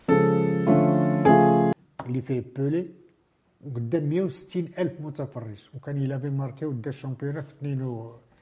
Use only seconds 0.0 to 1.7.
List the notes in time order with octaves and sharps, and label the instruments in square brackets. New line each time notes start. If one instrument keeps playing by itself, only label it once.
[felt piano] C#3 F3 G#3 [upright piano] A4
[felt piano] D3 F3 A3 C#4 F4
[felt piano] C#3 F3 A3 F4 [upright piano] G#4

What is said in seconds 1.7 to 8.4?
اللي فيه بيلي وقدام 160 ألف متفرج. وكان il avait marqué ودا ال championnat في 2